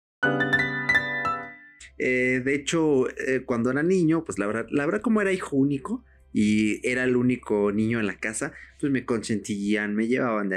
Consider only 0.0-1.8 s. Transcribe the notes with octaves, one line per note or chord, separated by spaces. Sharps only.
C#3 G3 B3 D4 F#6
A6
A6
B6
B6
A6
E6